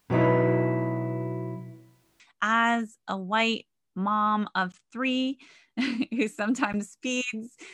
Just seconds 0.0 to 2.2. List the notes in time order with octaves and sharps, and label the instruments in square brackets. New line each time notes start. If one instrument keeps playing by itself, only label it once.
[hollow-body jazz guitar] B2 F#3 B3 D#4 E4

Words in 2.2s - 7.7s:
as a white mom of three, who sometimes speeds